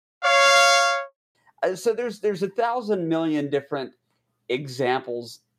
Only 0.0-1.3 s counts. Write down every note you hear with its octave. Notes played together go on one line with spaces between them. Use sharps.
C#5 F5